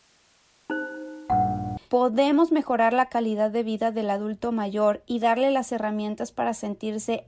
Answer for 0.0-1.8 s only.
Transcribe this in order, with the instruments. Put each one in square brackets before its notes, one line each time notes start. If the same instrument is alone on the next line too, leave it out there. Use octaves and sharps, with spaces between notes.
[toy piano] D#4 C5
[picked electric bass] A#1 G2 [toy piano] F#5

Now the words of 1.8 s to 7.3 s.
Podemos mejorar la calidad de vida del adulto mayor y darle las herramientas para sentirse